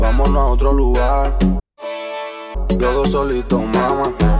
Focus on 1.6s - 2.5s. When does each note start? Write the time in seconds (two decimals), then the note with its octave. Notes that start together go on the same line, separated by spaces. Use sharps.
1.81 A3 E4 A4 D5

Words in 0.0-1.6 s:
Vámonos a otro lugar,